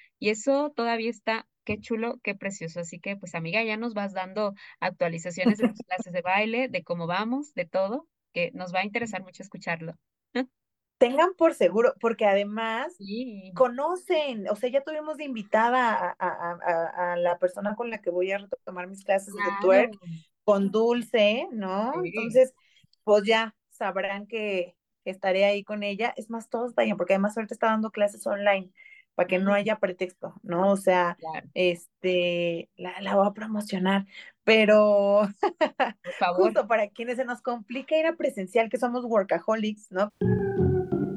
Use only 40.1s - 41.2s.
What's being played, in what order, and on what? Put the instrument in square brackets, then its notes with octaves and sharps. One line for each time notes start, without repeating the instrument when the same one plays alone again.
[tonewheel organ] A#2 F#3 G#4
G4
F#2 C#3 F3 G#3 F#4
D3 G3 F4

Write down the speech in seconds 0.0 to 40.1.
y eso todavía está, qué chulo, qué precioso. Así que, pues, amiga, ya nos vas dando actualizaciones de tus clases de baile, de cómo vamos, de todo, que nos va a interesar mucho escucharlo. Tengan por seguro, porque además Sí, conocen, o sea, ya tuvimos de invitada a, a, a, a la persona con la que voy a retomar mis clases de twerk, con Dulce, ¿no? Sí. Entonces, pues ya sabrán que estaré ahí con ella. Es más, todos vayan, porque además ahorita está dando clases online, para que no haya pretexto, ¿no? O sea, claro, este, la, la voy a promocionar, pero por favor. justo para quienes se nos complica ir a presencial, que somos workaholics, ¿no?